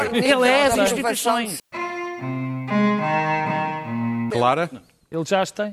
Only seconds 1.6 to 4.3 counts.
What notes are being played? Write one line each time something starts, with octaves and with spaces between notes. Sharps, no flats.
F4
C3
G#3
D#3
D#3
A#2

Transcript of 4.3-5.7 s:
não, Clara? Ele já as tem.